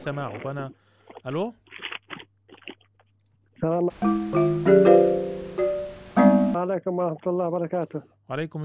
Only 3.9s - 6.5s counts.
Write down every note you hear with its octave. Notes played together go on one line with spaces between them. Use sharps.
G#3 E4
D#3 F4 E5
F#3 C#4 G4 G#4 D5
F4 G4 B4 C5 D5 F5
F#4 D5
G3 G#3 B3 C4 D#4 D5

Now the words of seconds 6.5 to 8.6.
عليكم ورحمة الله وبركاته. وعليكم